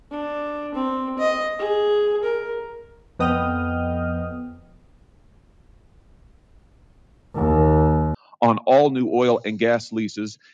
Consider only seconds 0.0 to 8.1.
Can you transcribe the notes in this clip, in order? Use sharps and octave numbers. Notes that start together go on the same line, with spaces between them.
D4
C4
D#5
G#4
A#4
F2 B3 D#5 G5 D#6 F6
D#2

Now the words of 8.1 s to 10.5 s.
on all new oil and gas leases